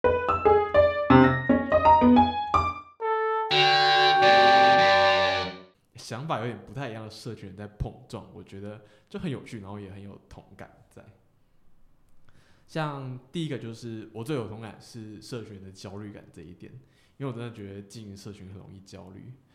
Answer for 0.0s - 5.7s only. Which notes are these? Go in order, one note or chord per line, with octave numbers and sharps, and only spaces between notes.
B4
E6
G#4
D5
C3
A#6
C#4
D#5
A#5
B3
G#5
D6
A4
D3 F#4 G5
A2 C3 D5
F#2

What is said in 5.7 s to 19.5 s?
想法有点不太一样的社群在碰撞，我觉得就很有趣，然后也很有同感在。像第一个就是我最有同感是社群的焦虑感这一点，因为我真的觉得经营社群很容易焦虑，